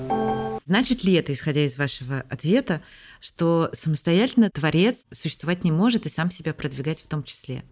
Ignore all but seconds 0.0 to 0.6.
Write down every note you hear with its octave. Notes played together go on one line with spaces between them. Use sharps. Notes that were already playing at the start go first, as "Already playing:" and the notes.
Already playing: C3
A3 G5
G5